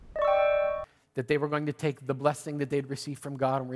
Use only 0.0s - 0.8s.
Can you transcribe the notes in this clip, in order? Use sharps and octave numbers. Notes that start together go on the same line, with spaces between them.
D5 D#5 G5 C#6 E6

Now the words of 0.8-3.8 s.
that they were going to take the blessing that they'd received from God and were